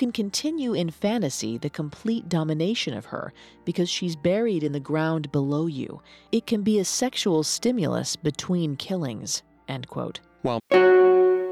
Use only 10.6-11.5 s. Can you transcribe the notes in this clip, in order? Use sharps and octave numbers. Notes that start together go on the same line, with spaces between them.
F#4 C#5